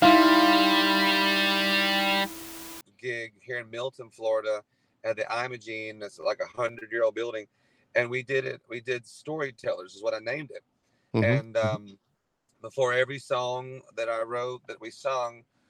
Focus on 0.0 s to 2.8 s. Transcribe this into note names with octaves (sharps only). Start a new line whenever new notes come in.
G3 D#4 E4 F5 B5 C6